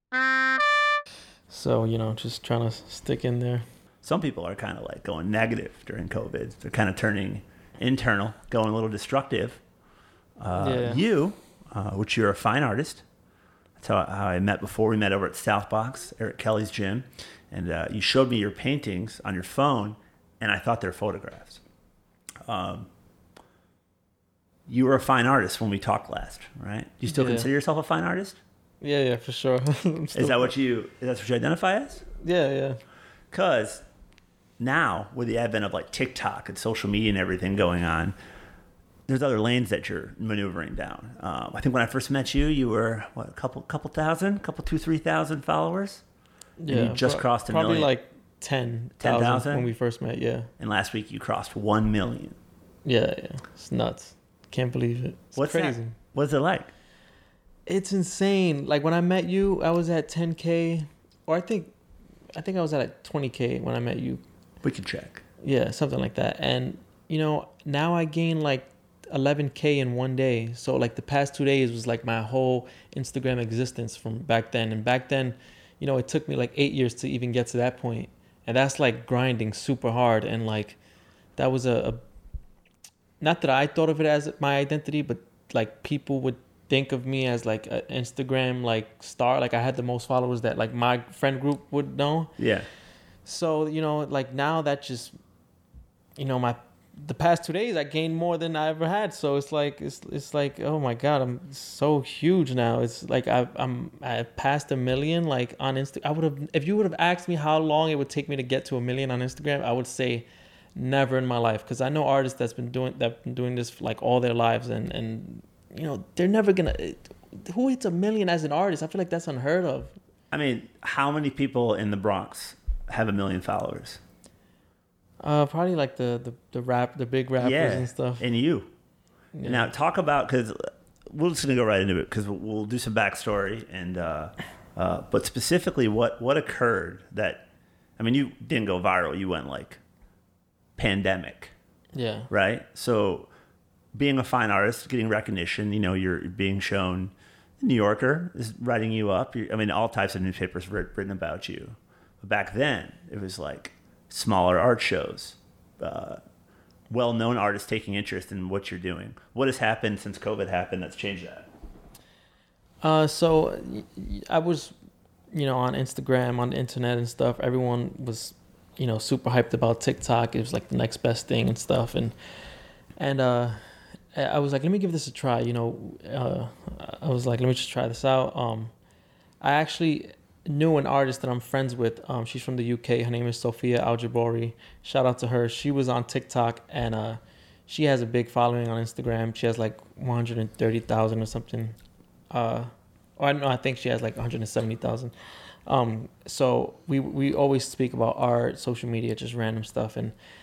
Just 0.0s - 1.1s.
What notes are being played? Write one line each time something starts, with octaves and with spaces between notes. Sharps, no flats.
C4
D5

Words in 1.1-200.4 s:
So, you know, just trying to stick in there. Some people are kind of like going negative during COVID. They're kind of turning internal, going a little destructive. Uh, Yeah. You, uh, which you're a fine artist. That's how, how I met before. We met over at South Box, Eric Kelly's gym. And uh, you showed me your paintings on your phone, and I thought they're photographs. Um, you were a fine artist when we talked last, right? Do you still Yeah. consider yourself a fine artist? Yeah, yeah, for sure. Is that what you? Is that what you identify as? Yeah, yeah. Because now, with the advent of like TikTok and social media and everything going on, there's other lanes that you're maneuvering down. Um, I think when I first met you, you were what a couple, couple thousand, couple two, three thousand followers, Yeah. you just pro- crossed a Probably million. like 10,000 10,000? when we first met. Yeah. and last week you crossed one million. Yeah, yeah. It's nuts. Can't believe it. It's What's crazy. that? What's it like? It's insane. Like when I met you, I was at 10k, or I think, I think I was at like 20k when I met you. We can check. Yeah, something like that. And you know, now I gain like 11k in one day. So like the past two days was like my whole Instagram existence from back then. And back then, you know, it took me like eight years to even get to that point. And that's like grinding super hard. And like that was a, a not that I thought of it as my identity, but like people would think of me as like an Instagram like star. Like I had the most followers that like my friend group would know. Yeah. So you know, like now that just, you know, my the past two days I gained more than I ever had. So it's like it's it's like oh my god, I'm so huge now. It's like I I'm I passed a million like on Insta. I would have if you would have asked me how long it would take me to get to a million on Instagram, I would say never in my life because I know artists that's been doing that been doing this like all their lives and and you know they're never gonna. Who hits a million as an artist? I feel like that's unheard of. I mean, how many people in the Bronx have a million followers? Uh, probably like the the the rap, the big rappers yeah, and stuff. And you. Yeah. Now talk about because we're just gonna go right into it because we'll do some backstory and uh, uh, but specifically what what occurred that I mean you didn't go viral you went like pandemic yeah, right so being a fine artist getting recognition you know you're being shown the New Yorker is writing you up you I mean all types of newspapers writ- written about you back then it was like smaller art shows uh, well-known artists taking interest in what you're doing. What has happened since COVID happened that's changed that? Uh, so I was, you know, on Instagram, on the internet and stuff. Everyone was, you know, super hyped about TikTok. It was like the next best thing and stuff. And and uh, I I was like, let me give this a try. You know, uh, I was like, let me just try this out. Um, I actually knew an artist that I'm friends with. Um, she's from the UK. Her name is Sophia Aljabori. Shout out to her. She was on TikTok and uh, she has a big following on Instagram. She has like 130,000 or something. Uh, or I think she has like 170,000. Um, so we we always speak about art, social media, just random stuff, and